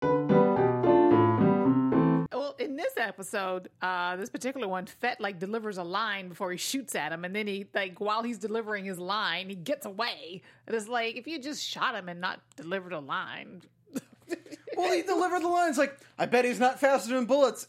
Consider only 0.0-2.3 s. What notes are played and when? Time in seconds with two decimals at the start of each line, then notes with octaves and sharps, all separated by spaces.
0.02 D3 B4
0.29 G3 B3 B4
0.56 B2 G4
0.83 A3 D4 F4
1.11 A2
1.38 G3 B3
1.65 C3
1.92 E3 A3 C4